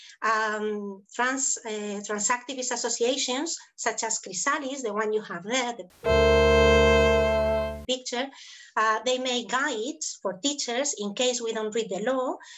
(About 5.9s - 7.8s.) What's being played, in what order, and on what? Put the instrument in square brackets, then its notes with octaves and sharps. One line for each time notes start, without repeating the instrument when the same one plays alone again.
[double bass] D2 [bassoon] A3 [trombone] A#4 [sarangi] C5